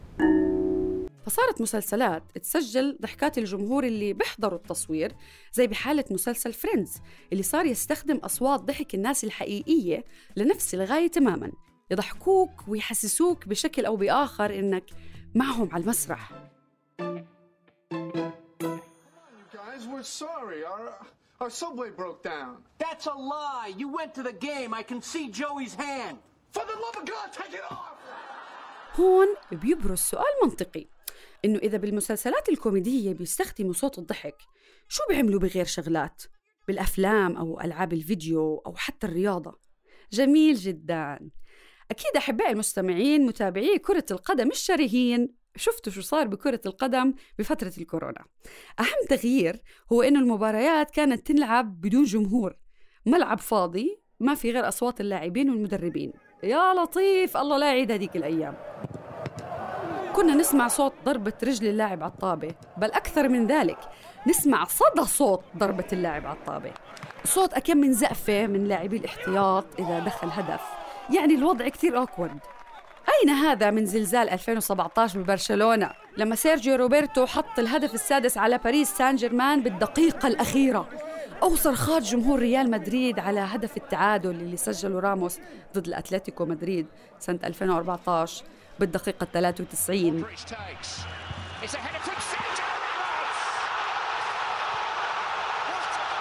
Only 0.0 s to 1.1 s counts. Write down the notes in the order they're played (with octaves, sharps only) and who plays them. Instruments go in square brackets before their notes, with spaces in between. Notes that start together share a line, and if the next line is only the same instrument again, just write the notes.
[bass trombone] F#2 [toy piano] D#4 E4